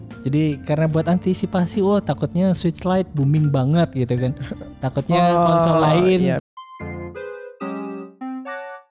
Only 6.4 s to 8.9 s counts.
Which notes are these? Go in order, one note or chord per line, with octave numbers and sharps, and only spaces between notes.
C6
F2 D3 F3 G#3 F4 C7
G#4 B4 C5
F#3 G#3 C#4 G4 D#6 E7
C4
C#5 F#5 A5 D6 F#6 A#6